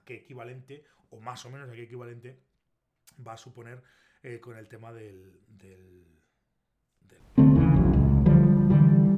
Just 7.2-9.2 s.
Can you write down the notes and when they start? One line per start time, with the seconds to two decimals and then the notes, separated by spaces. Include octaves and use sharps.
7.38 D2 D3 A3 C4
7.55 F#1 D#2 C#3 E3
7.74 A#1 F#2
7.93 C#2
8.26 D3 F3 G3
8.70 D3 E3 G3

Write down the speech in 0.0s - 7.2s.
qué equivalente, o más o menos a qué equivalente, va a suponer eh, con el tema del de